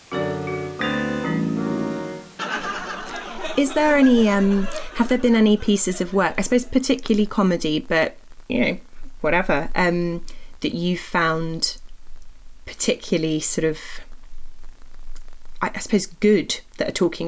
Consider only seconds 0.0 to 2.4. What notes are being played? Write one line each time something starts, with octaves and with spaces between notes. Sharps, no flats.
F#2 D3 F#4 A4 D5
F#4
D2 B3 C4 D#6 A6 F7
A1 E3 G3 D4
D#3 F#3 A#3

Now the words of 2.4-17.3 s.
Is there any, um, have there been any pieces of work, I suppose particularly comedy, but, you know, whatever, um, that you found particularly sort of I, suppose good that are talking